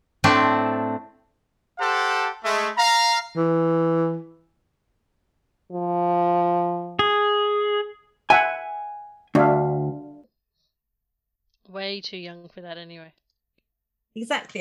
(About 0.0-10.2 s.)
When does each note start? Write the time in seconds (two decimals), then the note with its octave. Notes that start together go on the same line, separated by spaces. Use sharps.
0.24 A2 A3 C4 D4 A5
1.79 G4 A4 C5 F#5 A5
2.44 G#3 A3
2.78 F5 A#5
3.37 E3
5.72 F3
6.99 G#4
8.30 E5 F#5 G#5
9.35 D2 D4 E5 F5